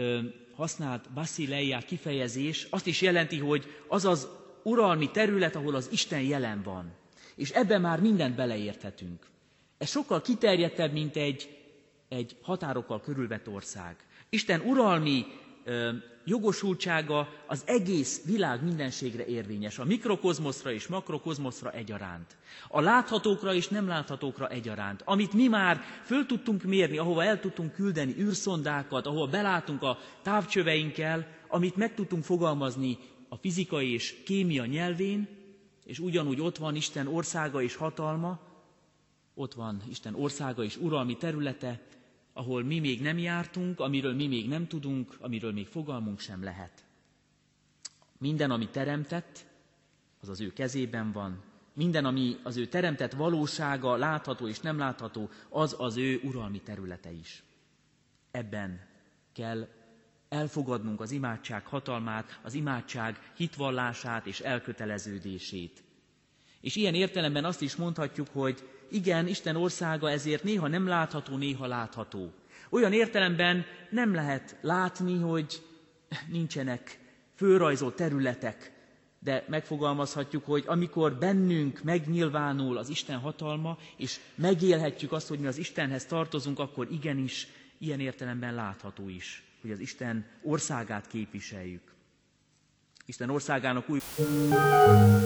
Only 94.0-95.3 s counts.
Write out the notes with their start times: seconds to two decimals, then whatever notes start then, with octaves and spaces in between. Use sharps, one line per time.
94.18 D3 A#4
94.52 G#4 G5
94.72 F#5
94.86 G#2 A#4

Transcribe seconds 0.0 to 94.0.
használt basileia kifejezés azt is jelenti, hogy az az uralmi terület, ahol az Isten jelen van. És ebben már mindent beleérthetünk. Ez sokkal kiterjedtebb, mint egy, egy határokkal körülvett ország. Isten uralmi jogosultsága az egész világ mindenségre érvényes, a mikrokozmoszra és makrokozmoszra egyaránt, a láthatókra és nem láthatókra egyaránt, amit mi már föl tudtunk mérni, ahova el tudtunk küldeni űrszondákat, ahova belátunk a távcsöveinkkel, amit meg tudtunk fogalmazni a fizikai és kémia nyelvén, és ugyanúgy ott van Isten országa és hatalma, ott van Isten országa és uralmi területe, ahol mi még nem jártunk, amiről mi még nem tudunk, amiről még fogalmunk sem lehet. Minden, ami teremtett, az az ő kezében van. Minden, ami az ő teremtett valósága, látható és nem látható, az az ő uralmi területe is. Ebben kell elfogadnunk az imádság hatalmát, az imádság hitvallását és elköteleződését. És ilyen értelemben azt is mondhatjuk, hogy igen, Isten országa ezért néha nem látható, néha látható. Olyan értelemben nem lehet látni, hogy nincsenek fölrajzolt területek, de megfogalmazhatjuk, hogy amikor bennünk megnyilvánul az Isten hatalma, és megélhetjük azt, hogy mi az Istenhez tartozunk, akkor igenis ilyen értelemben látható is, hogy az Isten országát képviseljük. Isten országának új